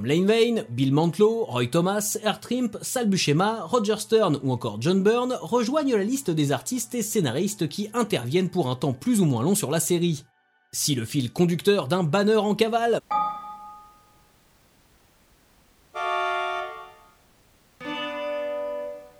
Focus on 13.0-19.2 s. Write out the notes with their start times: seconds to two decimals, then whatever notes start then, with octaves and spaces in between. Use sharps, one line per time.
13.11 G#5 D#6
15.95 F#4 A4 D#5 F5 D6
17.80 B3 D4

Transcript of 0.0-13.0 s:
Lane Vane, Bill Mantlo, Roy Thomas, Trimp, Sal Buscema, Roger Stern ou encore John Byrne rejoignent la liste des artistes et scénaristes qui interviennent pour un temps plus ou moins long sur la série. Si le fil conducteur d'un banner en cavale,